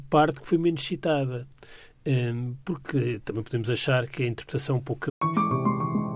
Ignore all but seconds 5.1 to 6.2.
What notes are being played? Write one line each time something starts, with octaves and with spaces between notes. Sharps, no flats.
E3 C#6
G#3 D6
C3 C#6
G#3 C6
E3 C#6
G#3